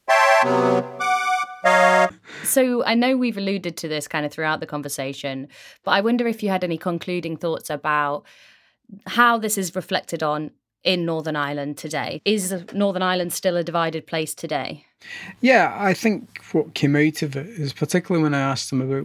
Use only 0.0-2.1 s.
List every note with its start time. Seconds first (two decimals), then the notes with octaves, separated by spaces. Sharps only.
0.09 C#5 E5 G5 A5 C6
0.43 C3 F#3 B3
1.00 F#5 D6
1.65 F#3 C#5 D#5 F5